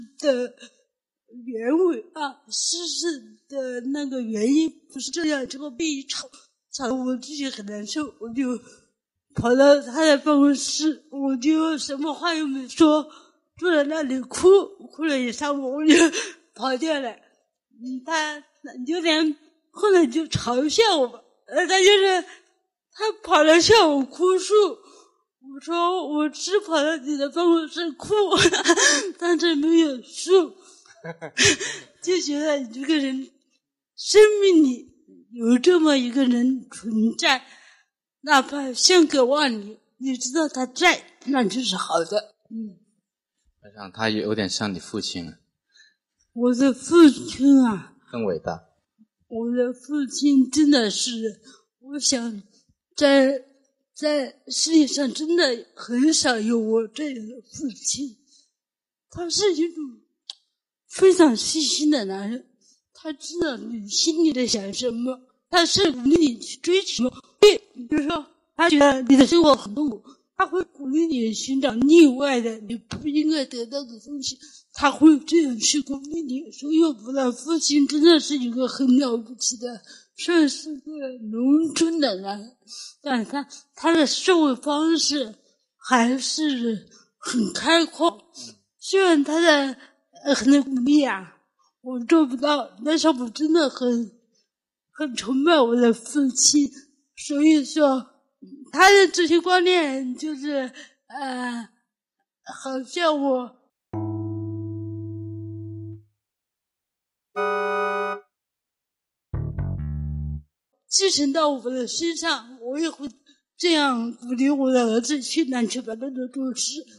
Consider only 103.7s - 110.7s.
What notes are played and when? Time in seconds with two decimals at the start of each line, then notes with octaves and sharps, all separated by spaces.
103.93 G#2 E4
107.36 G3 G#4 F#5 D#6
109.33 D1
109.58 F#1
109.78 D2